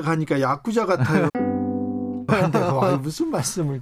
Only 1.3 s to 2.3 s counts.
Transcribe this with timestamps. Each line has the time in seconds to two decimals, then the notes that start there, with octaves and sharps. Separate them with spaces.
1.35 G2 B3 C4